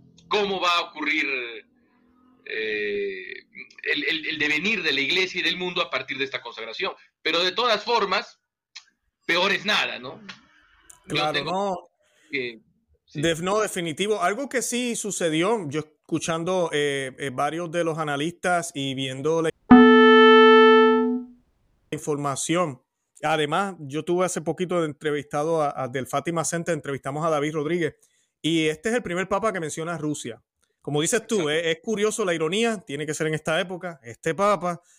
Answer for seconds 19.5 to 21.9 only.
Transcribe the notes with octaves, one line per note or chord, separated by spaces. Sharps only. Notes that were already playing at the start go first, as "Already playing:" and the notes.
B3 A4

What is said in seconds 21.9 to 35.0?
información Además, yo tuve hace poquito de entrevistado a, del Fátima Center, entrevistamos a David Rodríguez, y este es el primer papa que menciona a Rusia. Como dices tú, es, curioso la ironía, tiene que ser en esta época, este papa,